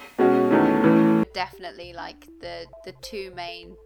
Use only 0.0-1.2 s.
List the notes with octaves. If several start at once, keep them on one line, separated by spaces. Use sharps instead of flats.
B2 G#3 C#4 F#4
E2 D#3 A3 C#4
A2 E3 A3 C#4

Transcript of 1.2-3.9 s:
definitely like the the two main